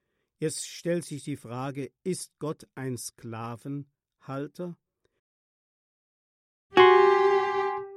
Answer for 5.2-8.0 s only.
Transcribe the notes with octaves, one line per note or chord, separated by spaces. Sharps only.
F#4 G4 G#5 C6